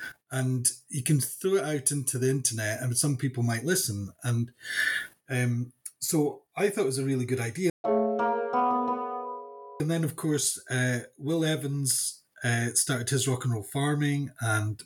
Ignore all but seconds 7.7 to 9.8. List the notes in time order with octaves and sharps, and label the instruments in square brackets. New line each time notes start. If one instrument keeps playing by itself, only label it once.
[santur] A3 [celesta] G#4 C#5 F5
[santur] A#3
B3
B3
B3